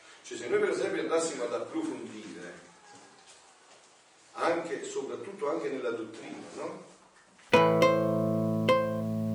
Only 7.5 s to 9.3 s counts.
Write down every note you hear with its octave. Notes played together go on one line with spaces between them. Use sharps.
A2 E3 B4
C5
C5